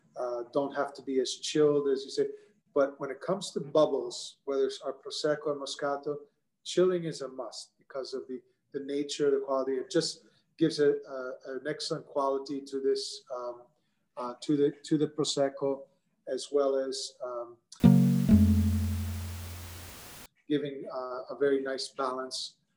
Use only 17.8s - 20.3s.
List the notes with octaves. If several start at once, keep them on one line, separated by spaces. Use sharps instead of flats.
C#3 F#3 A#3
F2 G#3 A3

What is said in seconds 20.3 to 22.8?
giving uh, a very nice balance